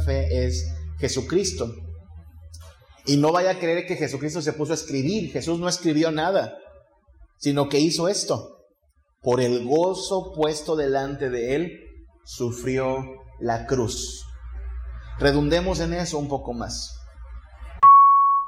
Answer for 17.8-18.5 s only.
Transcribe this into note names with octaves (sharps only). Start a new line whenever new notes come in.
C#6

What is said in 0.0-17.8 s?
fe es Jesucristo. Y no vaya a creer que Jesucristo se puso a escribir. Jesús no escribió nada, sino que hizo esto. Por el gozo puesto delante de él, sufrió la cruz. Redundemos en eso un poco más.